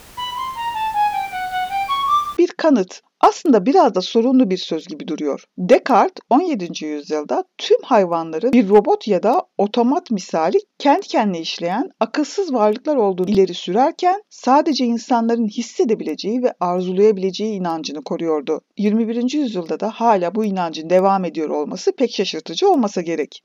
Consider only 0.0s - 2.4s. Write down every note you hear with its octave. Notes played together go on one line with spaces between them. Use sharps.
B5
C6
A#5
A5
G#5
G5
F#5
F#5
G5
C#6
D6